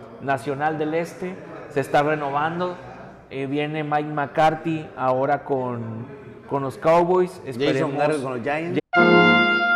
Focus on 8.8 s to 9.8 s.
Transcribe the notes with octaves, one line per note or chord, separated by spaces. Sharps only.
G#2 F3 A#3 F5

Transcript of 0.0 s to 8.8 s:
Nacional del Este. Se está renovando. Eh, viene Mike McCarthy ahora con, con los Cowboys. Esperemos- Garrett con los Giants.